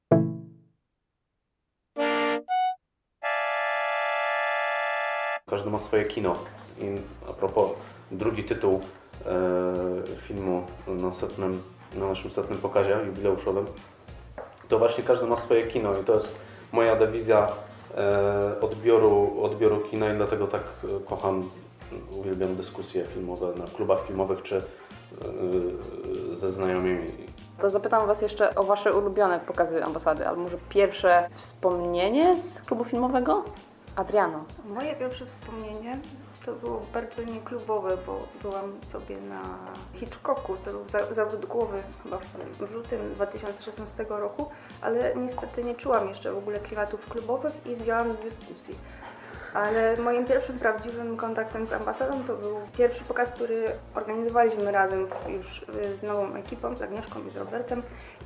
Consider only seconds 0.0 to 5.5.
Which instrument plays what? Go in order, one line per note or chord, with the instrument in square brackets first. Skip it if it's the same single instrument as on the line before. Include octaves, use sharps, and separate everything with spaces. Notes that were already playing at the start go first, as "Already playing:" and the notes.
[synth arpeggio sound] A#2 C#3 E3 A3 E4
[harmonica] A#3 D4 D5
F#5
[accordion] D5 E5 F5 G#5 A5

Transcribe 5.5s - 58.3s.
każdy ma swoje kino. I a propos drugi tytuł e, filmu na, setnym, na naszym setnym pokazie jubileuszowym, to właśnie każdy ma swoje kino i to jest moja dewizja e, odbioru, odbioru kina i dlatego tak e, kocham, uwielbiam dyskusje filmowe na klubach filmowych czy e, ze znajomymi. To zapytam Was jeszcze o Wasze ulubione pokazy ambasady, albo może pierwsze wspomnienie z klubu filmowego? Adriano. Moje pierwsze wspomnienie to było bardzo nieklubowe, bo byłam sobie na Hitchcocku, to był za, zawód głowy chyba w, w lutym 2016 roku, ale niestety nie czułam jeszcze w ogóle klimatów klubowych i zwiałam z dyskusji. Ale moim pierwszym prawdziwym kontaktem z ambasadą to był pierwszy pokaz, który organizowaliśmy razem już y, z nową ekipą, z Agnieszką i z Robertem. To